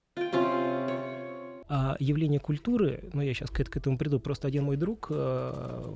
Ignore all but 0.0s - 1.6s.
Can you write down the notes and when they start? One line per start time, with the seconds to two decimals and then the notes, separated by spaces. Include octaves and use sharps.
0.17 F4 G5
0.33 C3 C#4 F4 F5
0.88 C#5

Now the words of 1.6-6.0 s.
а, явление культуры, ну, я сейчас к, к этому приду, просто один мой друг, а,